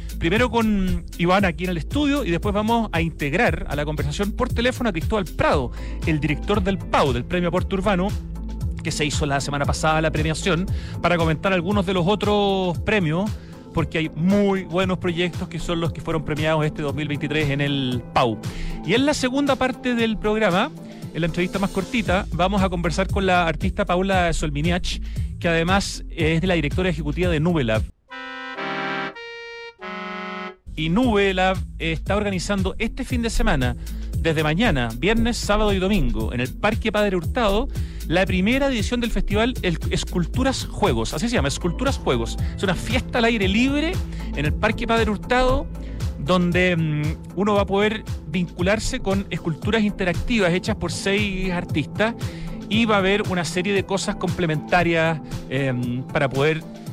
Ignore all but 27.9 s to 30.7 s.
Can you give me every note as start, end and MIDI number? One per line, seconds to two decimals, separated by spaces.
28.10 28.53 60
28.10 28.53 71
28.56 29.07 51
28.56 29.07 55
28.56 29.07 60
28.56 29.07 61
28.56 29.07 64
29.15 29.68 70
29.81 30.47 54
29.81 30.47 56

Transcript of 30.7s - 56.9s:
Y Nubelab está organizando este fin de semana, desde mañana, viernes, sábado y domingo, en el Parque Padre Hurtado, la primera edición del festival Esculturas Juegos. Así se llama, Esculturas Juegos. Es una fiesta al aire libre en el Parque Padre Hurtado donde mm, uno va a poder vincularse con esculturas interactivas hechas por seis artistas y va a haber una serie de cosas complementarias em, para poder